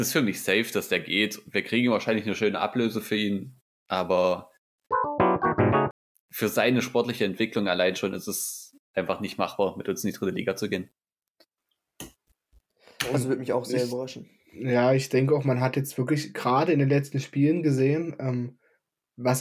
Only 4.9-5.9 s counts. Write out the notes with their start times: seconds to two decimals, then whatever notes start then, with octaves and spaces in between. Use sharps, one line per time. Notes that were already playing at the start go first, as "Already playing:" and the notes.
4.91 A4 B4 C5
5.04 D4
5.20 F#3 B3 D4 E4 F4 G4
5.42 E3 A#3 F#4 G5
5.58 G#2 B2 F3 G3 G#3
5.72 C#3 A3 C#4 D#4 F#4 G#4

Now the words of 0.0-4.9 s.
ist für mich safe, dass der geht. Wir kriegen wahrscheinlich eine schöne Ablöse für ihn, aber